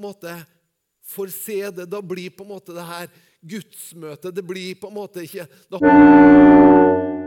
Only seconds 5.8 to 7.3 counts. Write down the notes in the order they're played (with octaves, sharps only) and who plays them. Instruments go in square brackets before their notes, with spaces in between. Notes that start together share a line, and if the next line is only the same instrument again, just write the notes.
[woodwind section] F#2 D4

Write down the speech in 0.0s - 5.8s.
en måte får se det, da blir på en måte det her gudsmøtet det blir på en måte ikke, Da